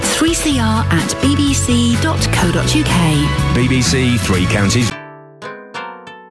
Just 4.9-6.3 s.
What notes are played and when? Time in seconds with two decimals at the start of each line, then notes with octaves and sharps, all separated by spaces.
4.91 D3 E4 G4 A4
5.42 G#3 B3 C4
5.74 F#3 A#3 B3 A4 A#4 C5
6.07 A4